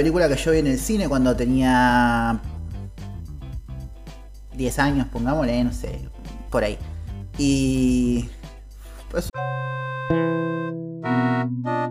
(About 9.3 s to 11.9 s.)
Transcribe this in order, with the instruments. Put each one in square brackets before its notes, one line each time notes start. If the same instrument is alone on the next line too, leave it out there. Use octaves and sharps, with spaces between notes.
[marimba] C3 C#5 F#5 [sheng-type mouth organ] C5
[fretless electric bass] E3
[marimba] B2 B3 C4 [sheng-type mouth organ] F#4 A#4 E5
[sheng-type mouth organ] D4 D#5 [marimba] F4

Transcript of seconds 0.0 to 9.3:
película que yo vi en el cine cuando tenía 10 años, pongámosle, no sé, por ahí. Y es